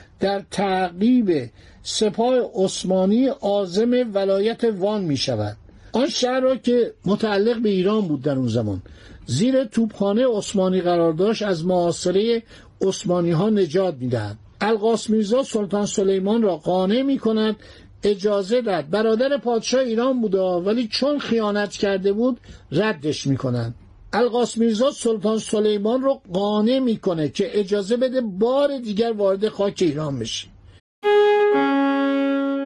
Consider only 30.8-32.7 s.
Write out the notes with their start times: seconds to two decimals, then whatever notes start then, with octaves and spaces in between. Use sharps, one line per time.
31.04 G#4
31.53 C#4